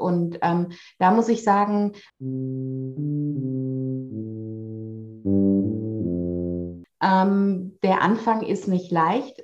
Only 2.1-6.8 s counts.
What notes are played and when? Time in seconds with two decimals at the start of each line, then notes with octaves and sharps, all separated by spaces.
2.21 C3
2.97 D3
3.35 C3
4.11 A2
5.25 G2
5.63 A2
6.01 F2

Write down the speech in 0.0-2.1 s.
Und ähm, da muss ich sagen,